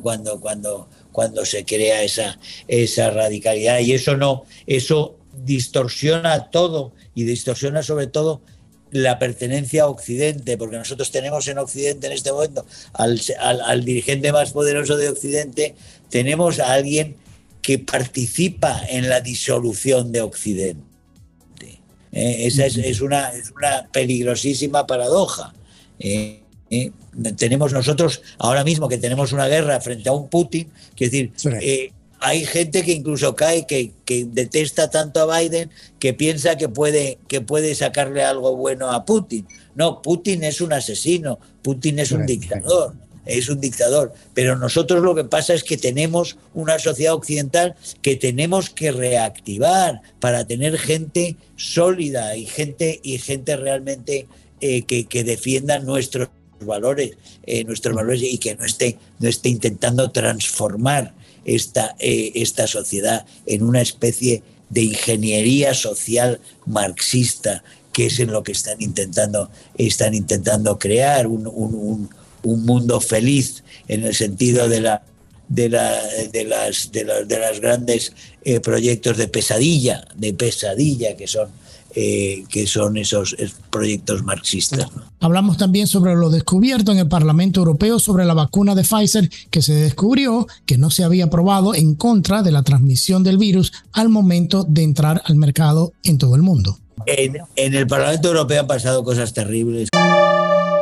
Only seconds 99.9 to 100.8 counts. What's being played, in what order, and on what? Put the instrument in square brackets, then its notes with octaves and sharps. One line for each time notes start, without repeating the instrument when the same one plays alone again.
[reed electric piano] F3 D#5 G#5 [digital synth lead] D5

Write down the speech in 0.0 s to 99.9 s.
cuando, cuando, cuando se crea esa, esa radicalidad. Y eso no, eso distorsiona todo y distorsiona sobre todo la pertenencia a Occidente, porque nosotros tenemos en Occidente en este momento al, dirigente más poderoso de Occidente, tenemos a alguien que participa en la disolución de Occidente. Eh, esa es, una, una, peligrosísima paradoja. Eh, eh, tenemos nosotros ahora mismo que tenemos una guerra frente a un Putin, que es decir, hay gente que incluso cae, que, detesta tanto a Biden, que piensa que puede, que puede sacarle algo bueno a Putin. No, Putin es un asesino, Putin es un dictador, es un dictador. Pero nosotros lo que pasa es que tenemos una sociedad occidental que tenemos que reactivar para tener gente sólida y gente, y gente realmente eh, que, defienda nuestros valores, eh, nuestros valores y que no esté, no esté intentando transformar esta, eh, esta sociedad en una especie de ingeniería social marxista que es en lo que están intentando, están intentando crear un, mundo feliz en el sentido de la de, la, de, las, de, de las grandes eh, proyectos de pesadilla, de pesadilla que son eh, que son esos, proyectos marxistas. Hablamos también sobre lo descubierto en el Parlamento Europeo sobre la vacuna de Pfizer, que se descubrió que no se había probado en contra de la transmisión del virus al momento de entrar al mercado en todo el mundo. En, el Parlamento Europeo han pasado cosas terribles